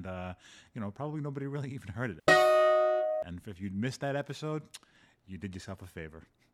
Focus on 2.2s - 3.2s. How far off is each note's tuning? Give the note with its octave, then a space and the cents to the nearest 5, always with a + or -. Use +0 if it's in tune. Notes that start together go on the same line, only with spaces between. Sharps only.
F#4 -20 D#5 +0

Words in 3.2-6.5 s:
And if you'd missed that episode, you did yourself a favor.